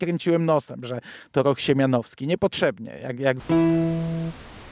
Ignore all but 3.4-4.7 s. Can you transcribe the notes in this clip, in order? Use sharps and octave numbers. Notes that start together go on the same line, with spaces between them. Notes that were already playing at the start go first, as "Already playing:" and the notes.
E3 E4